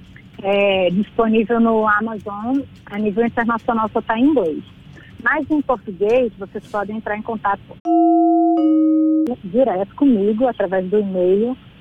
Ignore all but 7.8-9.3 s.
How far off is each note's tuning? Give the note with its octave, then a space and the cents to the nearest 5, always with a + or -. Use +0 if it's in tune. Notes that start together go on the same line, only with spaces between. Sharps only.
E4 +0 F5 +0
D#4 +10 C#5 +0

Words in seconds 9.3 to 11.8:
direto comigo através do e-mail